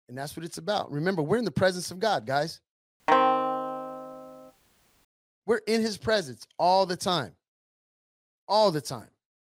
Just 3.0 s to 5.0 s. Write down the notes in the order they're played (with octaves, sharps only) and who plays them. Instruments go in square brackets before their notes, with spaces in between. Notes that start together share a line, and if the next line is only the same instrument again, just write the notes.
[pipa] D#3 C4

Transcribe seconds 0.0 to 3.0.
And that's what it's about. Remember, we're in the presence of God, guys.